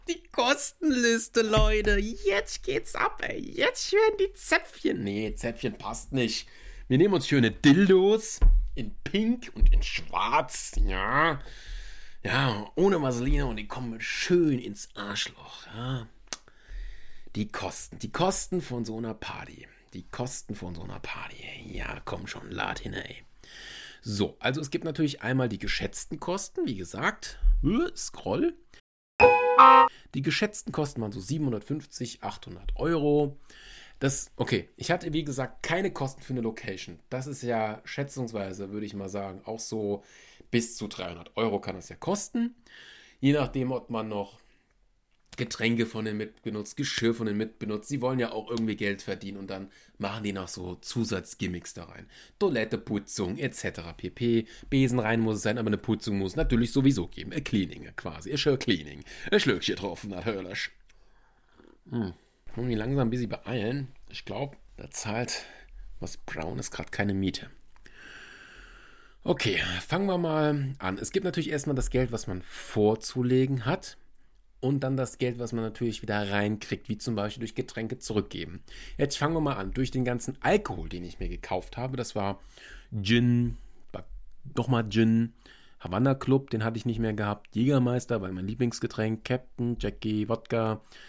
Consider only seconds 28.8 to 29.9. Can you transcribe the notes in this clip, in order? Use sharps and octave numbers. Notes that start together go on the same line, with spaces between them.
B4 G#5 D#7
C4 A#5 C#6 D#6 E6